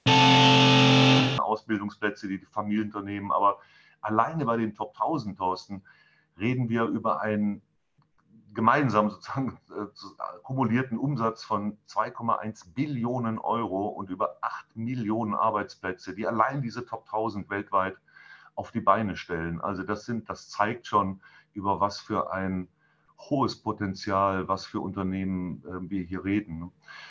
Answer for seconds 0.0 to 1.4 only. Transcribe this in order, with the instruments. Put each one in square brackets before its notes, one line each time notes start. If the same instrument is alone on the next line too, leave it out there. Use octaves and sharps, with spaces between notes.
[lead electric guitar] C3 A4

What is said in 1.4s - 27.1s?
Ausbildungsplätze, die, die Familienunternehmen, aber alleine bei den Top 1000, Thorsten, reden wir über einen gemeinsam sozusagen äh, kumulierten Umsatz von 2,1 Billionen Euro und über 8 Millionen Arbeitsplätze, die allein diese Top 1000 weltweit auf die Beine stellen. Also das sind, das zeigt schon, über was für ein hohes Potenzial, was für Unternehmen äh, wir hier reden.